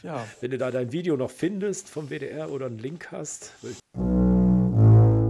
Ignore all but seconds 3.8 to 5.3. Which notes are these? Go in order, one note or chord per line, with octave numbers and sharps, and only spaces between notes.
B1
A1